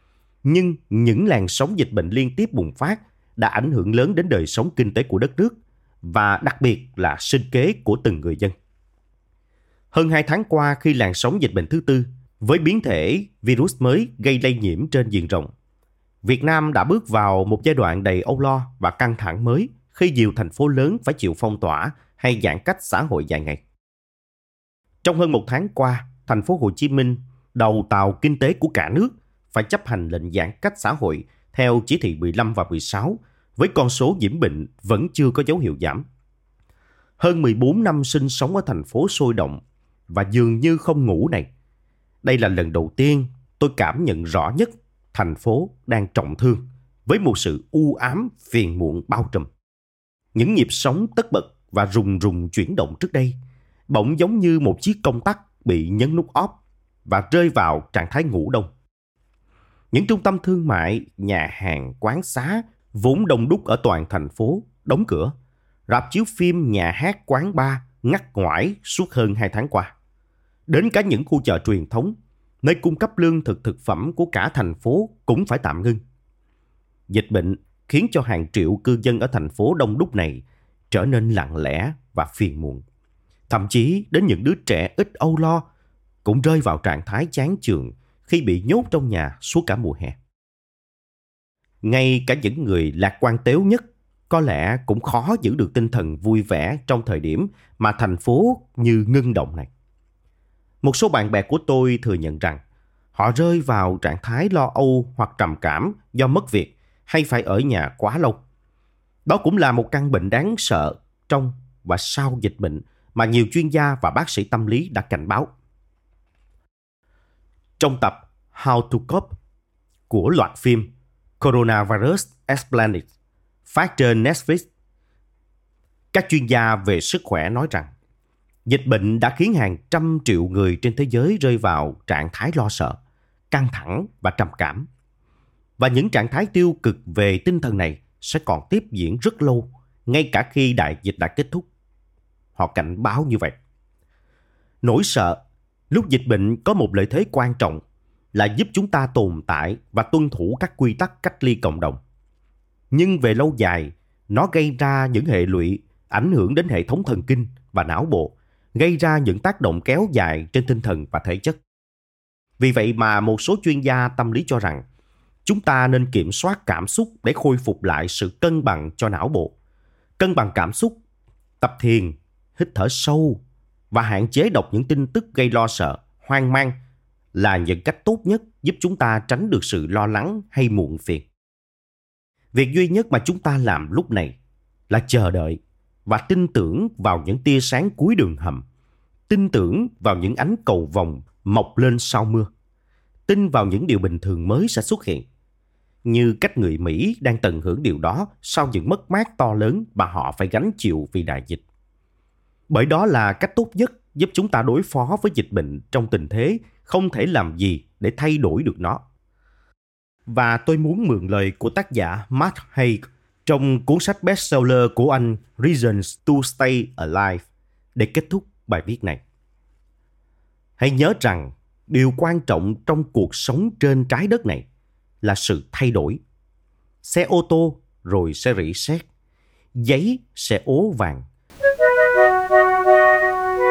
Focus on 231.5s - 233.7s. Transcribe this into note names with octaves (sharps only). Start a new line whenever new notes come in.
C#5
B4 D#5
D#5
F#4 D#5
F#4 D#5
F#4 D#5
F#4
B4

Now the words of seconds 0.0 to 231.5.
Nhưng những làn sóng dịch bệnh liên tiếp bùng phát đã ảnh hưởng lớn đến đời sống kinh tế của đất nước và đặc biệt là sinh kế của từng người dân. Hơn 2 tháng qua khi làn sóng dịch bệnh thứ tư với biến thể virus mới gây lây nhiễm trên diện rộng, Việt Nam đã bước vào một giai đoạn đầy âu lo và căng thẳng mới khi nhiều thành phố lớn phải chịu phong tỏa hay giãn cách xã hội dài ngày. Trong hơn một tháng qua, thành phố Hồ Chí Minh, đầu tàu kinh tế của cả nước, phải chấp hành lệnh giãn cách xã hội theo chỉ thị 15 và 16 với con số nhiễm bệnh vẫn chưa có dấu hiệu giảm. Hơn 14 năm sinh sống ở thành phố sôi động và dường như không ngủ này. Đây là lần đầu tiên tôi cảm nhận rõ nhất thành phố đang trọng thương với một sự u ám phiền muộn bao trùm. Những nhịp sống tất bật và rùng rùng chuyển động trước đây bỗng giống như một chiếc công tắc bị nhấn nút off và rơi vào trạng thái ngủ đông. Những trung tâm thương mại, nhà hàng, quán xá vốn đông đúc ở toàn thành phố, đóng cửa. Rạp chiếu phim, nhà hát, quán bar ngắt ngoải suốt hơn 2 tháng qua. Đến cả những khu chợ truyền thống, nơi cung cấp lương thực thực phẩm của cả thành phố cũng phải tạm ngưng. Dịch bệnh khiến cho hàng triệu cư dân ở thành phố đông đúc này trở nên lặng lẽ và phiền muộn. Thậm chí đến những đứa trẻ ít âu lo cũng rơi vào trạng thái chán chường khi bị nhốt trong nhà suốt cả mùa hè. Ngay cả những người lạc quan tếu nhất có lẽ cũng khó giữ được tinh thần vui vẻ trong thời điểm mà thành phố như ngưng động này. Một số bạn bè của tôi thừa nhận rằng họ rơi vào trạng thái lo âu hoặc trầm cảm do mất việc hay phải ở nhà quá lâu. Đó cũng là một căn bệnh đáng sợ trong và sau dịch bệnh mà nhiều chuyên gia và bác sĩ tâm lý đã cảnh báo. Trong tập How to Cope của loạt phim Coronavirus Explained phát trên Netflix, các chuyên gia về sức khỏe nói rằng dịch bệnh đã khiến hàng trăm triệu người trên thế giới rơi vào trạng thái lo sợ, căng thẳng và trầm cảm. Và những trạng thái tiêu cực về tinh thần này sẽ còn tiếp diễn rất lâu, ngay cả khi đại dịch đã kết thúc. Họ cảnh báo như vậy. Nỗi sợ lúc dịch bệnh có một lợi thế quan trọng là giúp chúng ta tồn tại và tuân thủ các quy tắc cách ly cộng đồng. Nhưng về lâu dài, nó gây ra những hệ lụy ảnh hưởng đến hệ thống thần kinh và não bộ, gây ra những tác động kéo dài trên tinh thần và thể chất. Vì vậy mà một số chuyên gia tâm lý cho rằng chúng ta nên kiểm soát cảm xúc để khôi phục lại sự cân bằng cho não bộ. Cân bằng cảm xúc, tập thiền, hít thở sâu và hạn chế đọc những tin tức gây lo sợ, hoang mang là những cách tốt nhất giúp chúng ta tránh được sự lo lắng hay muộn phiền. Việc duy nhất mà chúng ta làm lúc này là chờ đợi và tin tưởng vào những tia sáng cuối đường hầm, tin tưởng vào những ánh cầu vồng mọc lên sau mưa, tin vào những điều bình thường mới sẽ xuất hiện. Như cách người Mỹ đang tận hưởng điều đó sau những mất mát to lớn mà họ phải gánh chịu vì đại dịch. Bởi đó là cách tốt nhất giúp chúng ta đối phó với dịch bệnh trong tình thế không thể làm gì để thay đổi được nó. Và tôi muốn mượn lời của tác giả Matt Haig trong cuốn sách bestseller của anh, Reasons to Stay Alive, để kết thúc bài viết này. Hãy nhớ rằng điều quan trọng trong cuộc sống trên trái đất này là sự thay đổi. Xe ô tô rồi sẽ rỉ sét, giấy sẽ ố vàng,